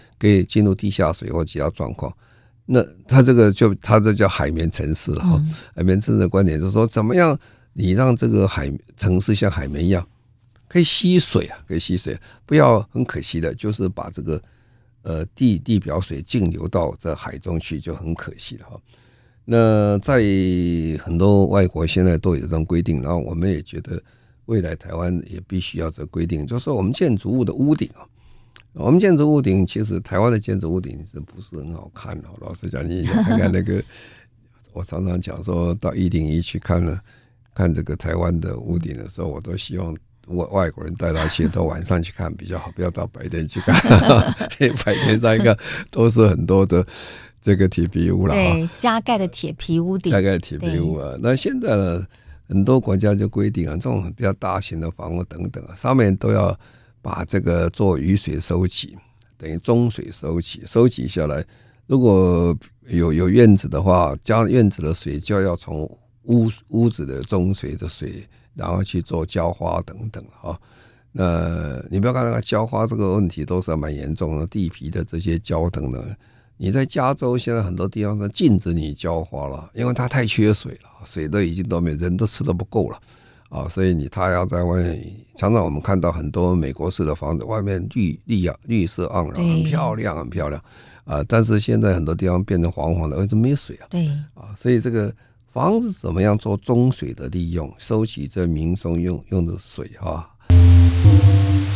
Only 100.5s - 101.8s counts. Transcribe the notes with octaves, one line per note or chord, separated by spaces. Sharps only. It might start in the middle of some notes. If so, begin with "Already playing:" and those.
Already playing: F2
G#2
G2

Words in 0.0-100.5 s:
可以进入地下水或其他状况。那它这个就它这叫海绵城市了哈。海绵城市的观点就是说，怎么样你让这个海城市像海绵一样可以吸水啊，可以吸水，不要很可惜的，就是把这个呃地地表水径流到这海中去，就很可惜了哈。那在很多外国现在都有这种规定，然后我们也觉得。未来台湾也必须要这规定，就是说我们建筑物的屋顶啊，我们建筑屋顶其实台湾的建筑屋顶是不是很好看的？老实讲，你看看那个，我常常讲说到一零一去看了看这个台湾的屋顶的时候，我都希望外外国人带他去，到晚上去看比较好，不要到白天去看，白天上一个都是很多的这个铁皮屋了，对，加盖的铁皮屋顶，加盖铁皮屋啊。那现在呢？很多国家就规定啊，这种比较大型的房屋等等啊，上面都要把这个做雨水收集，等于中水收集，收集下来，如果有有院子的话，加院子的水就要从屋屋子的中水的水，然后去做浇花等等啊。那你不要看那个浇花这个问题，都是蛮严重的，地皮的这些浇等等。你在加州现在很多地方都禁止你浇花了，因为它太缺水了，水都已经都没，人都吃的不够了啊，所以你他要在外面。常常我们看到很多美国式的房子，外面绿绿啊绿色盎然，很漂亮，很漂亮啊。但是现在很多地方变成黄黄的，为什么没水啊？对啊，所以这个房子怎么样做中水的利用，收集这民生用用的水啊，